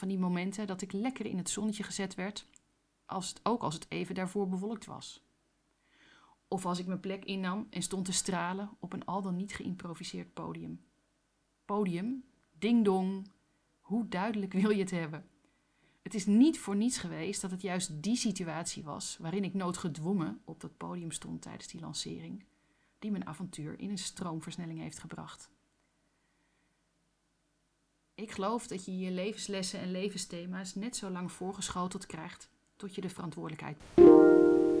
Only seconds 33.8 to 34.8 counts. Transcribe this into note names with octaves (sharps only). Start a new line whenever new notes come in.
D#4 F4 G4 A#4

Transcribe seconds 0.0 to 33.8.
van die momenten dat ik lekker in het zonnetje gezet werd, als het, ook als het even daarvoor bewolkt was. Of als ik mijn plek innam en stond te stralen op een al dan niet geïmproviseerd podium. Podium, ding dong, hoe duidelijk wil je het hebben? Het is niet voor niets geweest dat het juist die situatie was waarin ik noodgedwongen op dat podium stond tijdens die lancering, die mijn avontuur in een stroomversnelling heeft gebracht. Ik geloof dat je je levenslessen en levensthema's net zo lang voorgeschoteld krijgt tot je de verantwoordelijkheid